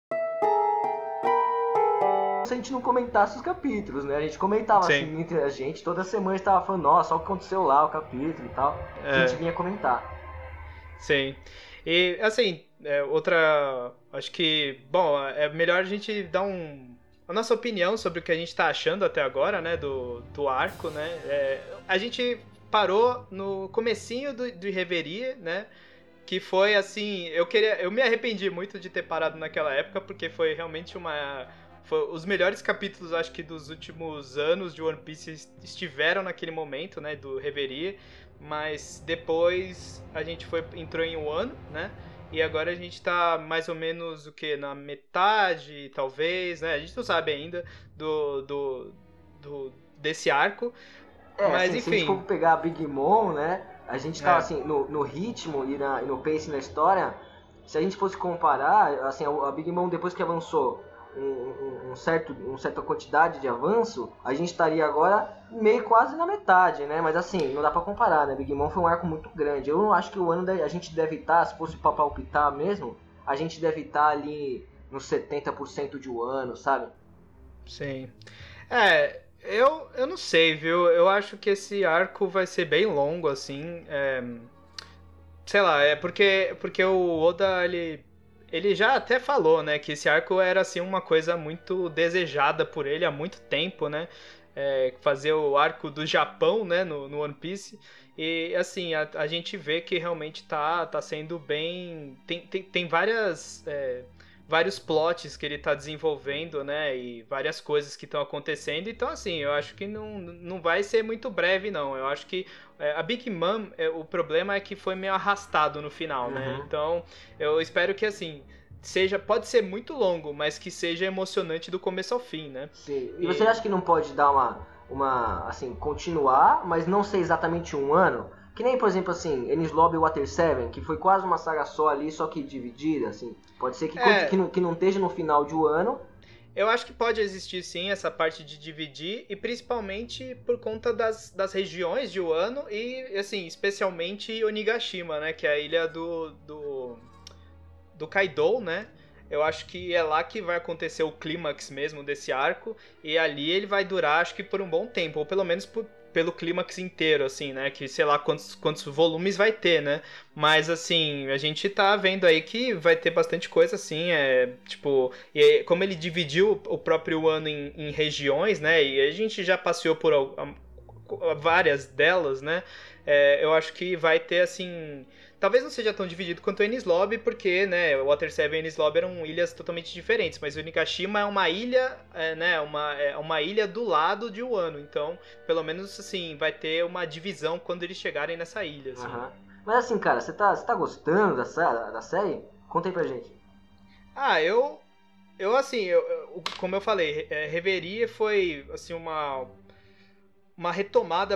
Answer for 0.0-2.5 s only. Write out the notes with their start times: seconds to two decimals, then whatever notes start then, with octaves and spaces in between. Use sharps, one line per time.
0.11 E5
0.42 G#4 A4 A#5
0.84 G5
1.23 A#4 G5 B5
1.75 G#4 A4 B4
2.01 G3 B4 F#5